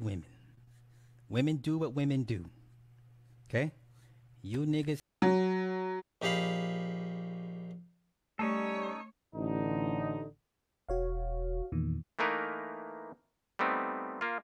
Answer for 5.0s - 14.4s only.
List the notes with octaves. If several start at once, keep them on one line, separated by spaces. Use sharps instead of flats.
F#3
A#1 D#4 G4 G#4 F5 B5
G3 A3 C#4 D#4 A4 C#5
A1 D3 D#4
E1 F#4 C#5 F5
E2 A#2 D#3
E3 A3 A#3 D#4 A#4 B4
G3 A3 B3 C4 D#4
A#3 F4